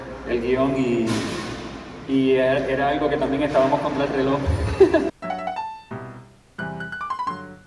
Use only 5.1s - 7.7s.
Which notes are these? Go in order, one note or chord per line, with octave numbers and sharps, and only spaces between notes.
G2 F#3 E5
F#5
E5
F#5
A5
C2 B2 G3
E2 C3 G3 F#6
F#6
F#6
D6
C6
B5
G2 D3 F#3 C6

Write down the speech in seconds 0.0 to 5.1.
el guion y, y era, algo que también estábamos contra el reloj.